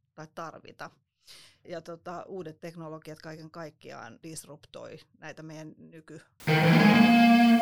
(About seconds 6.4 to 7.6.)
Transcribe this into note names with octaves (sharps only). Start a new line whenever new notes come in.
D#3
E3
A#3
G#3
A#3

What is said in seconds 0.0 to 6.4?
tai tarvita. Ja tota, uudet teknologiat kaiken kaikkiaan disruptoi näitä meidän nyky